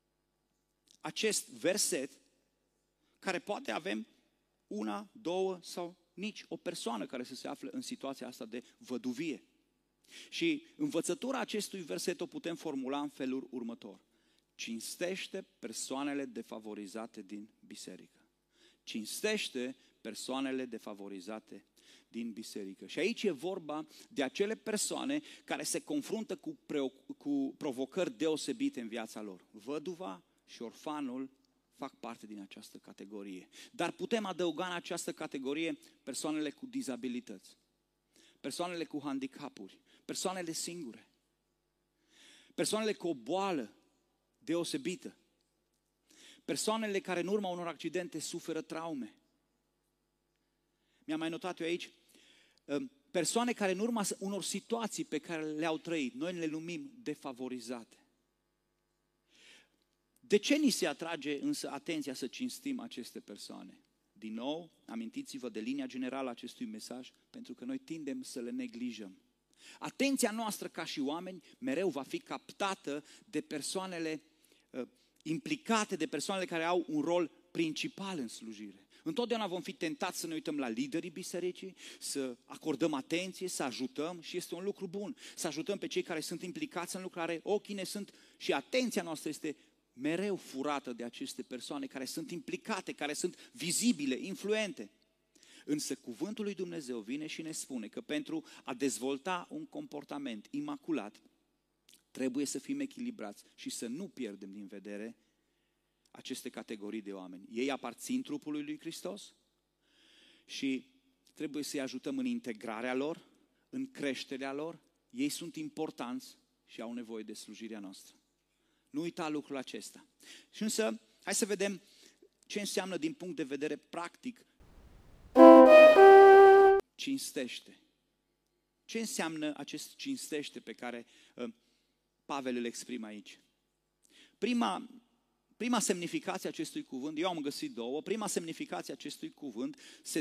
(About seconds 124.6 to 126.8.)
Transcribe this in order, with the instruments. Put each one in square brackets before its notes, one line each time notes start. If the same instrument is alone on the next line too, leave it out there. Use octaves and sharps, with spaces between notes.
[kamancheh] C4 E4
D#5
G4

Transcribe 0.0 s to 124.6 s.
acest verset, care poate avem una, două sau nici o persoană care să se află în situația asta de văduvie. Și învățătura acestui verset o putem formula în felul următor. Cinstește persoanele defavorizate din biserică. Cinstește persoanele defavorizate din biserică. Și aici e vorba de acele persoane care se confruntă cu, cu provocări deosebite în viața lor. Văduva și orfanul fac parte din această categorie. Dar putem adăuga în această categorie persoanele cu dizabilități, persoanele cu handicapuri, persoanele singure, persoanele cu o boală deosebită, persoanele care în urma unor accidente suferă traume. Mi-am mai notat eu aici, um, persoane care în urma unor situații pe care le-au trăit, noi le numim defavorizate. De ce ni se atrage însă atenția să cinstim aceste persoane? Din nou, amintiți-vă de linia generală a acestui mesaj, pentru că noi tindem să le neglijăm. Atenția noastră ca și oameni mereu va fi captată de persoanele uh, implicate, de persoanele care au un rol principal în slujire. Întotdeauna vom fi tentați să ne uităm la liderii bisericii, să acordăm atenție, să ajutăm și este un lucru bun. Să ajutăm pe cei care sunt implicați în lucrare, ochii ne sunt și atenția noastră este mereu furată de aceste persoane care sunt implicate, care sunt vizibile, influente. Însă cuvântul lui Dumnezeu vine și ne spune că pentru a dezvolta un comportament imaculat, trebuie să fim echilibrați și să nu pierdem din vedere aceste categorii de oameni. Ei aparțin trupului lui Hristos și trebuie să-i ajutăm în integrarea lor, în creșterea lor. Ei sunt importanți și au nevoie de slujirea noastră. Nu uita lucrul acesta. Și însă, hai să vedem ce înseamnă din punct de vedere practic